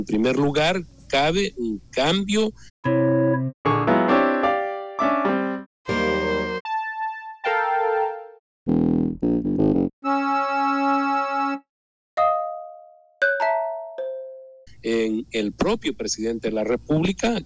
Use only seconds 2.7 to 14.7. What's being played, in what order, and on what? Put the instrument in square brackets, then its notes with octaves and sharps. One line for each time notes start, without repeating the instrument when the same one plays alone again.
[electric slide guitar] C3 [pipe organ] E4 C#5
[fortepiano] A#1 D3 G#4 C#6
F#3 G#3 B3 E4 F4
C4 D4 E4 G4 C#5
G4 D5 F5
C#4 D4 E5 D6
G3 C4
[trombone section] D#2 [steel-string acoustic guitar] F#3 A#3 A#4 [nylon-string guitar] G3 [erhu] C5
[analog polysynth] A5
A4 A#4 F5 G5 A5
[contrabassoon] E1
A#1
G1
G#1
F#1
[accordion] C#4 E6
[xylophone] D#5 F5 D#6
C#5 F#6 G6
E5 A5 A#5
C5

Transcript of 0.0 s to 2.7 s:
primer lugar, cabe un cambio